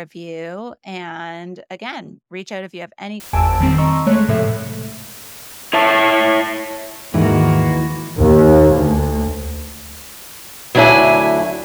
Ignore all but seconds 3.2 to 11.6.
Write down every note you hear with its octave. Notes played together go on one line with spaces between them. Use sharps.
G1 E2 G#5 A5 E6 D7
F2 D#3 G3 C4
D#5 A#5 C6 C#6 E6
G#3 A3 C#5 F#6
A2 C3 F3 A4 E5
E4 C#5 E5 A5
D#2 G#2 D#3 E3 A#3 F#4 E5
D#2
D2
D2 F#3 D4 E4 E5 G#5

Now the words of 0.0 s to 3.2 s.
of you. And again, reach out if you have any